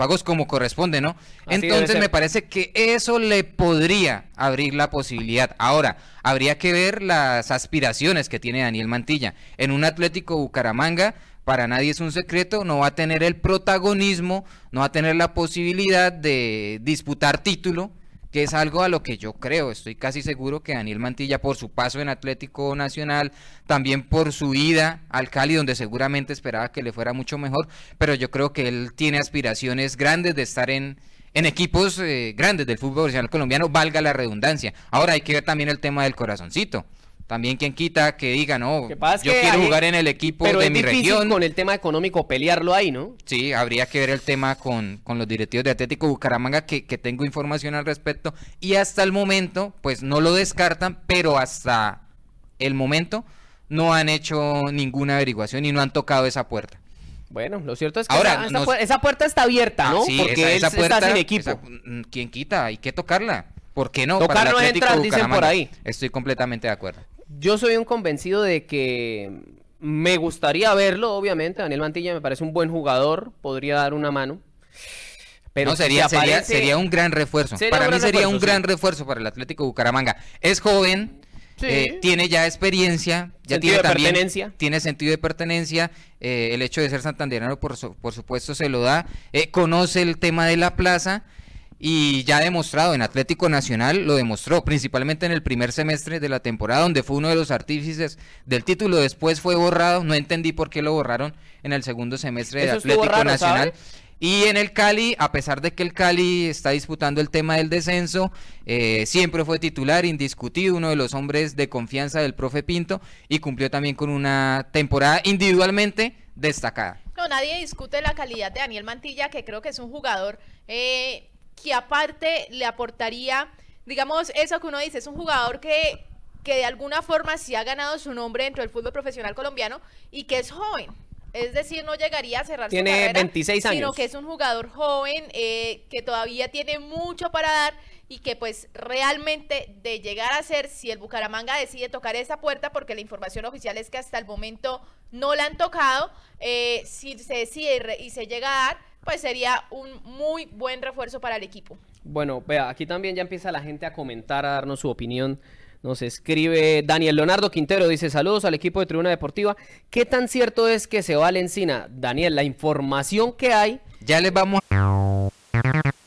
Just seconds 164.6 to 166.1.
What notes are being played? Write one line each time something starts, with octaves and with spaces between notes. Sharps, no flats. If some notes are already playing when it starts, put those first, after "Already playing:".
G2
A#2
C3
D#3
C#3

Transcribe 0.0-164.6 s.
pagos como corresponde, ¿no? Así Entonces me parece que eso le podría abrir la posibilidad. Ahora, habría que ver las aspiraciones que tiene Daniel Mantilla. En un Atlético Bucaramanga, para nadie es un secreto, no va a tener el protagonismo, no va a tener la posibilidad de disputar título, que es algo a lo que yo creo, estoy casi seguro que Daniel Mantilla por su paso en Atlético Nacional, también por su ida al Cali, donde seguramente esperaba que le fuera mucho mejor, pero yo creo que él tiene aspiraciones grandes de estar en, en equipos eh, grandes del fútbol profesional colombiano, valga la redundancia. Ahora hay que ver también el tema del corazoncito. También quien quita que diga, no, yo quiero jugar en el equipo de mi región. con el tema económico pelearlo ahí, ¿no? Sí, habría que ver el tema con, con los directivos de Atlético Bucaramanga, que, que, tengo información al respecto. Y hasta el momento, pues no lo descartan, pero hasta el momento no han hecho ninguna averiguación y no han tocado esa puerta. Bueno, lo cierto es que Ahora, esa, puerta está abierta, ¿no? Sí, Porque esa, puerta, está sin equipo. Mm, ¿Quién quita? Hay que tocarla. ¿Por qué no? Tocar no entra, dicen por ahí. Estoy completamente de acuerdo. Yo soy un convencido de que me gustaría verlo, obviamente. Daniel Mantilla me parece un buen jugador, podría dar una mano. Pero no, sería, sería, un gran refuerzo. para mí sería un gran refuerzo para el Atlético Bucaramanga. Es joven, eh, tiene ya experiencia, ya tiene también, pertenencia. tiene sentido de pertenencia. Eh, el hecho de ser santanderano, por, por supuesto, se lo da. Eh, conoce el tema de la plaza y ya demostrado en Atlético Nacional, lo demostró principalmente en el primer semestre de la temporada, donde fue uno de los artífices del título, después fue borrado, no entendí por qué lo borraron en el segundo semestre de Atlético Nacional. Y en el Cali, a pesar de que el Cali está disputando el tema del descenso, eh, siempre fue titular, indiscutido, uno de los hombres de confianza del profe Pinto y cumplió también con una temporada individualmente destacada. No, nadie discute la calidad de Daniel Mantilla, que creo que es un jugador eh, que aparte le aportaría, digamos, eso que uno dice, es un jugador que, que de alguna forma sí ha ganado su nombre dentro del fútbol profesional colombiano y que es joven. Es decir, no llegaría a cerrar tiene su carrera, 26 años. sino que es un jugador joven eh, que todavía tiene mucho para dar y que pues realmente de llegar a ser, si el Bucaramanga decide tocar esa puerta, porque la información oficial es que hasta el momento no la han tocado, eh, si se decide y se llega a dar, pues sería un muy buen refuerzo para el equipo. Bueno, vea, aquí también ya empieza la gente a comentar, a darnos su opinión. Nos escribe Daniel Leonardo Quintero, dice saludos al equipo de Tribuna Deportiva. ¿Qué tan cierto es que se va a la encina? Daniel, la información que hay... Ya les vamos